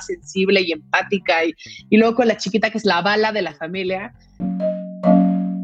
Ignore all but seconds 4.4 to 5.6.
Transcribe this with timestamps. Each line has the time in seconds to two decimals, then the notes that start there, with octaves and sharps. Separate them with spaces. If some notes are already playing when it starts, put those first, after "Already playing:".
Already playing: F#3 A#3 C#4
4.60 D#5
5.03 F#3 A#3 C#4 D#5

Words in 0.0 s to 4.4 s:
sensible y empática. Y, y luego con la chiquita, que es la bala de la familia,